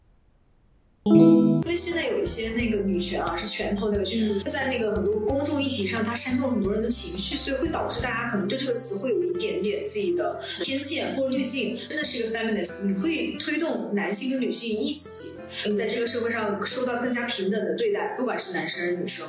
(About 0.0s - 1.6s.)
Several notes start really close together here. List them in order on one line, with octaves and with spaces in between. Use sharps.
G#3 E4 D#3 B3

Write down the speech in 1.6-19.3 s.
因为现在有一些那个女权啊，是拳头那个拳，在那个很多公众议题上，它煽动了很多人的情绪，所以会导致大家可能对这个词会有一点点自己的偏见或者滤镜。真的是一个 feminist，你会推动男性跟女性一起 在这个社会上受到更加平等的对待，不管是男生还是女生。